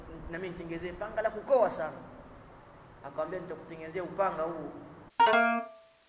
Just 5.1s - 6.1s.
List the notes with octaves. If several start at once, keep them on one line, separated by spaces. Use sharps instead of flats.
A#4
A3
A#3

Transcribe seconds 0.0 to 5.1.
na mimi nitengezee panga la kukoa sana akamwambia nitakutengenezea upanga huu